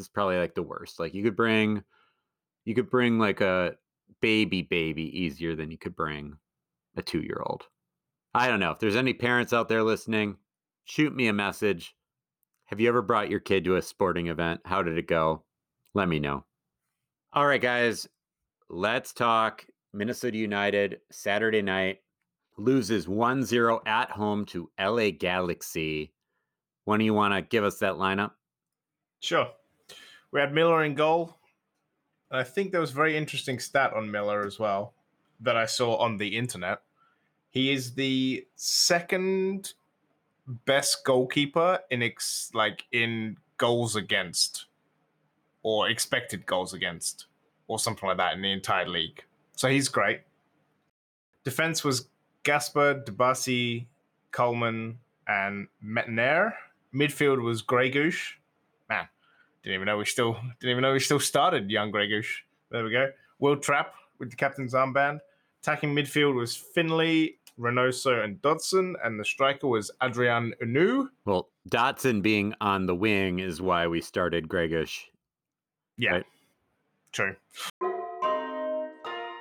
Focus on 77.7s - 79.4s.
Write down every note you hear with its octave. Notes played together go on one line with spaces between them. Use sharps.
F#4 A4 F5
C4 D#4 A4 C6
F4 A#4 D#6